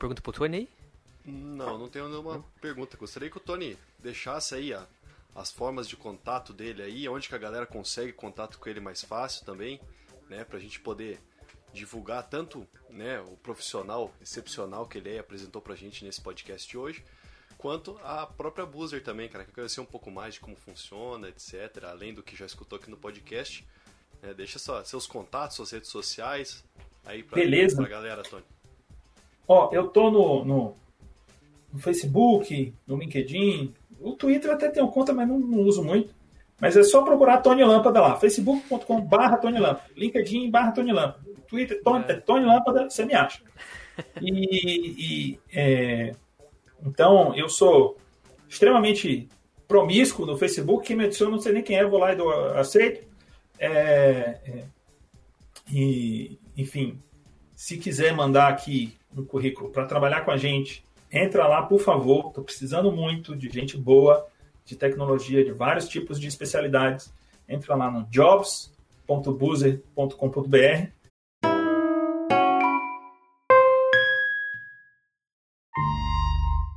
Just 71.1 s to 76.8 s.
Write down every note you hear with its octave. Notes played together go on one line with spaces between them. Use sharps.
G2 E4
D#4
C#4 F#4
B5 D7
C5
G#6
G1 D2 A#5 C6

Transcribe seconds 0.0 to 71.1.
pergunta pro Tony aí? Não, não tenho nenhuma não. pergunta. Gostaria que o Tony deixasse aí a, as formas de contato dele aí, onde que a galera consegue contato com ele mais fácil também, né, pra gente poder divulgar tanto né, o profissional excepcional que ele é, apresentou pra gente nesse podcast de hoje, quanto a própria Boozer também, cara, que eu conhecer um pouco mais de como funciona, etc., além do que já escutou aqui no podcast. É, deixa só seus contatos, suas redes sociais aí pra, Beleza. pra galera, Tony. Ó, eu tô no, no, no, Facebook, no LinkedIn, o Twitter até tenho conta, mas não, não uso muito. Mas é só procurar Tony Lâmpada lá, facebook.com barra Tony Lâmpada, LinkedIn barra Tony Lâmpada, Twitter, Tony, é. Tony Lâmpada, você me acha. E, e é, então, eu sou extremamente promíscuo no Facebook, quem me adiciona, não sei nem quem é, vou lá e dou, aceito. É, é, e, enfim, se quiser mandar aqui um currículo para trabalhar com a gente, entra lá, por favor. Estou precisando muito de gente boa, de tecnologia, de vários tipos de especialidades. Entra lá no jobs.boozer.com.br,